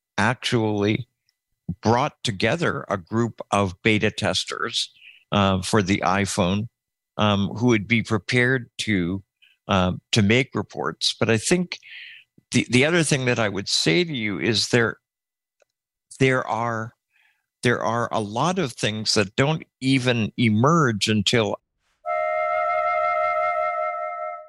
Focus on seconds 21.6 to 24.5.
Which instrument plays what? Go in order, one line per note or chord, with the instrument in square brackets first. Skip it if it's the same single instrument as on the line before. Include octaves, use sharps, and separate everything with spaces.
[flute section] D#5 F5 E6